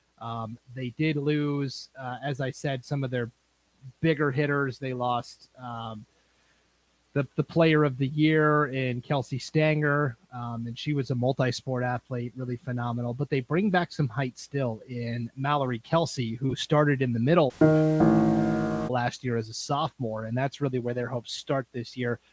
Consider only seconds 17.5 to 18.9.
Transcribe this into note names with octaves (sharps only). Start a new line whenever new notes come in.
D#3
A1